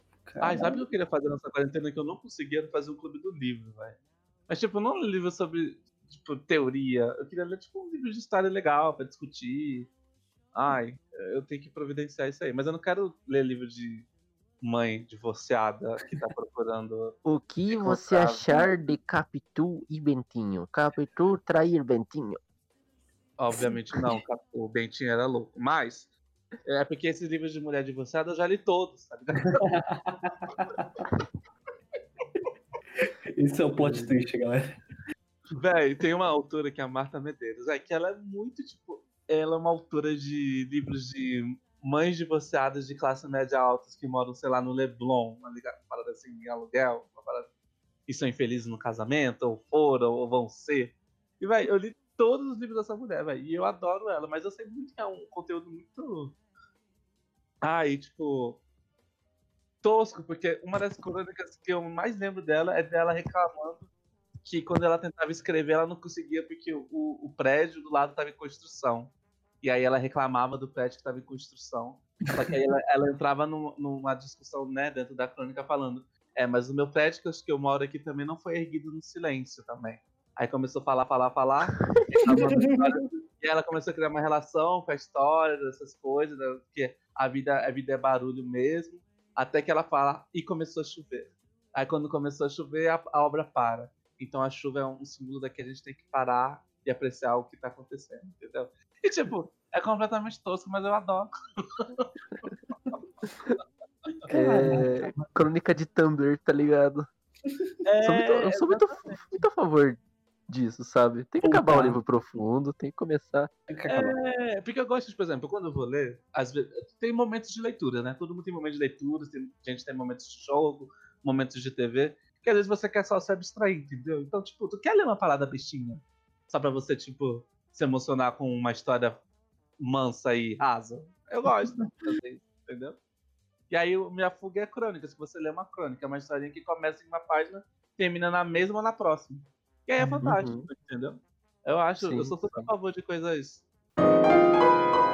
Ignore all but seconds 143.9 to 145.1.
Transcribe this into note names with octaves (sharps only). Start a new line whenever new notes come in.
F2 D#3 G#3 B3 D#4 D#5
G5
F4 F5
G#5
B4 B5
B4 B5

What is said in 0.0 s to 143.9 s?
Cara, Ai, sabe o que eu queria fazer nessa quarentena que eu não conseguia fazer um clube do livro, velho. Mas, tipo, não um livro sobre, tipo, teoria. Eu queria ler, tipo, um livro de história legal pra discutir. Ai, eu tenho que providenciar isso aí. Mas eu não quero ler livro de mãe divorciada que tá procurando. O que você achar de Capitu e Bentinho? Capitu trair Bentinho. Obviamente não, o Bentinho era louco. Mas, é porque esses livros de mulher divorciada eu já li todos, tá ligado? Esse é o plot twist, galera. Véi, tem uma autora que é a Marta Medeiros, véi, que ela é muito, tipo, ela é uma autora de livros de mães divorciadas de classe média altas que moram, sei lá, no Leblon, uma parada assim, em aluguel, uma parada, e são infelizes no casamento, ou foram, ou vão ser. E, véi, eu li todos os livros dessa mulher, véi, e eu adoro ela, mas eu sei muito que é um conteúdo muito... Ai, tipo... Tosco, porque uma das crônicas que eu mais lembro dela é dela reclamando que quando ela tentava escrever, ela não conseguia porque o, o prédio do lado estava em construção. E aí ela reclamava do prédio que estava em construção. Só que aí ela, ela entrava num- numa discussão, né, dentro da crônica falando, é, mas o meu prédio que eu, que eu moro aqui também não foi erguido no silêncio também. Aí começou a falar, falar, falar. e aí ela começou a criar uma relação com a história, dessas coisas, né, porque a vida, a vida é barulho mesmo. Até que ela fala, e começou a chover. Aí quando começou a chover, a, a obra para. Então a chuva é um símbolo da que a gente tem que parar e apreciar o que tá acontecendo, entendeu? E tipo, é completamente tosco, mas eu adoro. É, crônica de Tumblr, tá ligado? É, Sou muito- eu sou muito, muito a favor disso, sabe? Tem que acabar o livro profundo, tem que começar. É, porque eu gosto, por exemplo, quando eu vou ler, às vezes, tem momentos de leitura, né? Todo mundo tem momentos de leitura, tem gente tem momentos de jogo, momentos de TV, que às vezes você quer só se abstrair, entendeu? Então, tipo, tu quer ler uma parada bestinha? Só pra você, tipo, se emocionar com uma história mansa e rasa? Eu gosto entendeu? E aí, minha fuga é crônica. Se você lê uma crônica, é uma historinha que começa em uma página, termina na mesma ou na próxima. E aí é Uhum. fantástico, entendeu? Eu acho, Sim, eu sou super a favor de coisas,